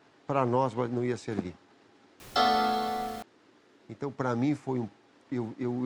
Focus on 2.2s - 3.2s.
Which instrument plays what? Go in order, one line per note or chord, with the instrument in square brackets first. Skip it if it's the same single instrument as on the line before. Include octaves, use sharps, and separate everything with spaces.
[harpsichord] A3 B3 D4 F4 A4 C#5